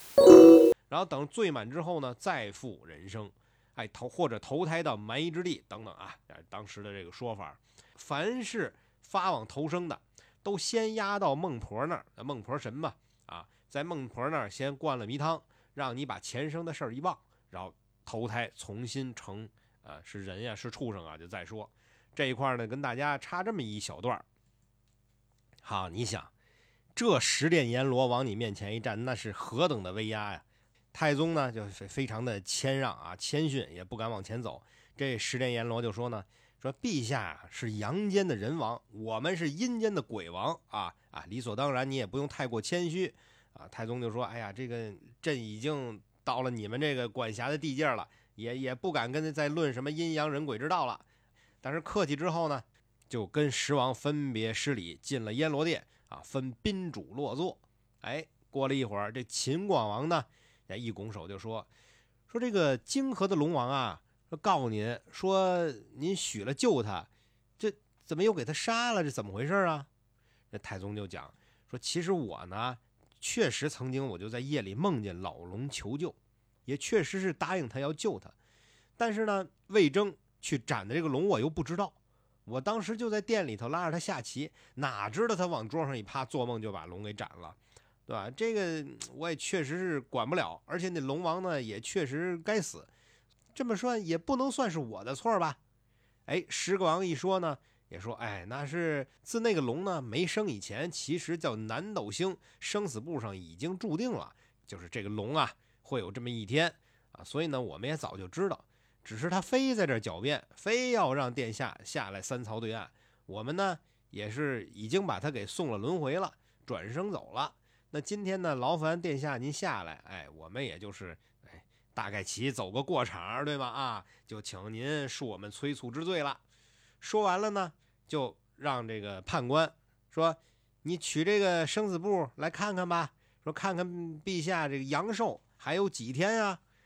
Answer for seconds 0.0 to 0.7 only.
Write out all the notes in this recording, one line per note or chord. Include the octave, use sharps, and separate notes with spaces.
E4 F#4 A#4 B4 C#5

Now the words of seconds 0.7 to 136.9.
然后等罪满之后呢，再复人生，哎，投或者投胎到蛮夷之地等等啊，当时的这个说法，凡是发往投生的。都先押到孟婆那儿，孟婆神嘛，啊，在孟婆那儿先灌了迷汤，让你把前生的事儿一忘，然后投胎重新成，啊，是人呀，是畜生啊，就再说这一块呢，跟大家插这么一小段好，你想，这十殿阎罗往你面前一站，那是何等的威压呀！太宗呢，就是非常的谦让啊，谦逊，也不敢往前走。这十殿阎罗就说呢。说陛下是阳间的人王，我们是阴间的鬼王啊啊！理所当然，你也不用太过谦虚啊。太宗就说：“哎呀，这个朕已经到了你们这个管辖的地界了，也也不敢跟他再论什么阴阳人鬼之道了。但是客气之后呢，就跟十王分别施礼，进了阎罗殿啊，分宾主落座。哎，过了一会儿，这秦广王呢，也一拱手就说：说这个泾河的龙王啊。”告诉您说，您许了救他，这怎么又给他杀了？这怎么回事啊？这太宗就讲说，其实我呢，确实曾经我就在夜里梦见老龙求救，也确实是答应他要救他，但是呢，魏征去斩的这个龙，我又不知道。我当时就在店里头拉着他下棋，哪知道他往桌上一趴，做梦就把龙给斩了，对吧？这个我也确实是管不了，而且那龙王呢，也确实该死。这么说也不能算是我的错吧？哎，十个王一说呢，也说，哎，那是自那个龙呢没生以前，其实叫南斗星，生死簿上已经注定了，就是这个龙啊会有这么一天啊，所以呢，我们也早就知道，只是他非在这狡辩，非要让殿下下来三曹对岸，我们呢也是已经把他给送了轮回了，转生走了。那今天呢，劳烦殿下您下来，哎，我们也就是，哎。大概齐走个过场，对吗？啊，就请您恕我们催促之罪了。说完了呢，就让这个判官说：“你取这个生死簿来看看吧，说看看陛下这个阳寿还有几天呀？”